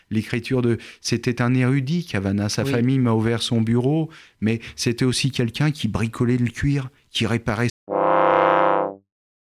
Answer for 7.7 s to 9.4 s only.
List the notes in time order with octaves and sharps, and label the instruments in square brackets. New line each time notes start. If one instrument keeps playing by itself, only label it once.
[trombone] G2 [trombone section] E3 F4 C5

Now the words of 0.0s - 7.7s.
L'écriture de. C'était un érudit, Cavana. Sa Oui. famille m'a ouvert son bureau, mais c'était aussi quelqu'un qui bricolait le cuir, qui réparait